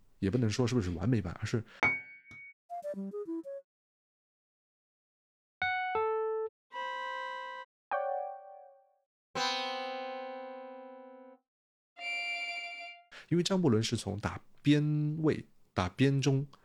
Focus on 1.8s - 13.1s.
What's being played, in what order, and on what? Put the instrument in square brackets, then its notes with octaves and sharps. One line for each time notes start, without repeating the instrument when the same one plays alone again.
[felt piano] C#7
[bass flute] F5
D5
G3
G#4
E4
C#5
[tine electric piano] F#5
A4
[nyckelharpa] C5 B5
[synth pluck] C#5 D5 F#5 G5
[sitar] B3 C4
[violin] F5 D7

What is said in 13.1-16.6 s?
因为张伯伦是从打边位、打边中，